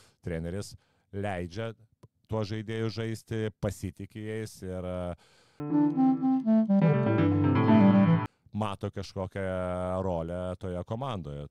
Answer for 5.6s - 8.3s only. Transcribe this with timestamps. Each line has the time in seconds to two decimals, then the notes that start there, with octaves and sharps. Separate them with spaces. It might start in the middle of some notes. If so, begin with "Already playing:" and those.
Already playing: D3
5.70 E3 D4
5.94 C4
6.20 C4
6.44 A3
6.69 G3
6.81 E3 G3
6.89 D3
6.93 C3 A3
7.06 A2 G3
7.18 G2 E3
7.31 D3
7.44 C3
7.55 A2
7.68 G2 A3
7.80 G3
7.93 G3
8.06 E3